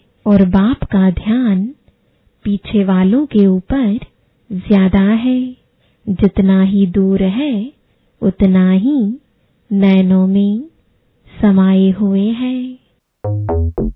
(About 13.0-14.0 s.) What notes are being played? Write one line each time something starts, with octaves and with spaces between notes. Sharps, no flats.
G#2
E2
F1